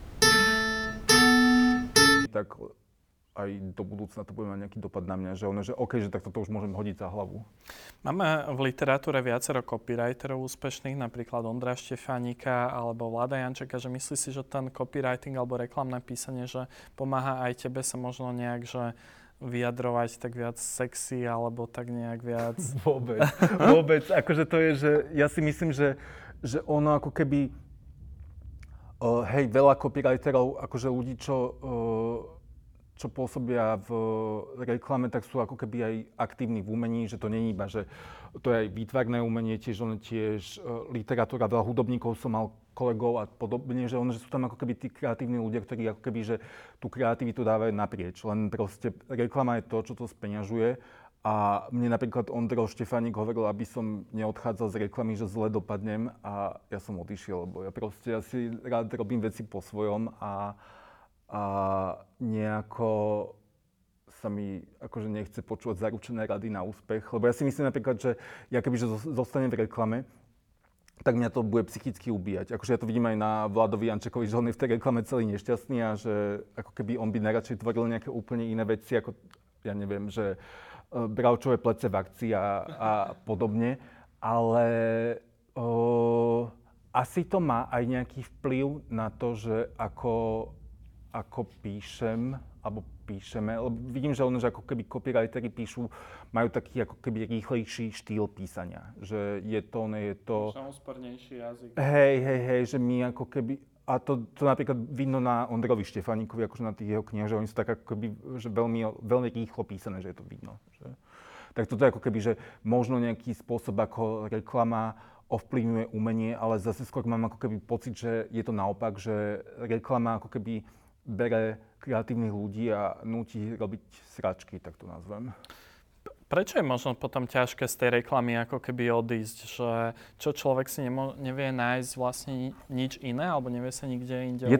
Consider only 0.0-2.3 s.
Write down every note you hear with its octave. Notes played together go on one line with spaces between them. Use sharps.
B3 A4
A3
G3
A3
B3 A4
C#4 A4